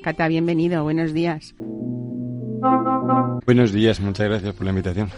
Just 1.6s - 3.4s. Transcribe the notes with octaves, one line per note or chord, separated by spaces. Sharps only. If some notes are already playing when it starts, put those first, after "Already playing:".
Already playing: B2 A3 E4
B2
B2
A3
C4
E4
C4
B2
C4